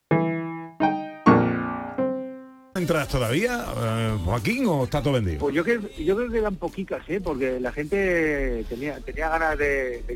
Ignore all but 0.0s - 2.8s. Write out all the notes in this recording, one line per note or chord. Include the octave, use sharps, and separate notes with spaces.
E3
D#4 D#5 G5
A#1 F2 A#2 D4 A#4 C#6
C4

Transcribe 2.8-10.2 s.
entradas todavía, eh, Joaquín, o está todo vendido? Pues yo creo, yo creo que eran poquitas, ¿eh? porque la gente tenía, tenía ganas de, de